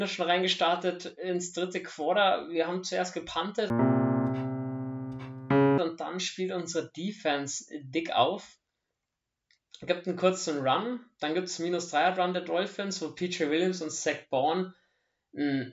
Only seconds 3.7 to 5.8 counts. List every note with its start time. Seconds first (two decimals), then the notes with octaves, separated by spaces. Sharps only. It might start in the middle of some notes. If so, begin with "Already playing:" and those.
Already playing: A#2
3.79 C3
5.50 C#3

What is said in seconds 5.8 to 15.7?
und dann spielt unsere Defense dick auf. Gibt einen kurzen Run, dann gibt es minus 3 Run der Dolphins, wo PJ Williams und Zach Bourne ein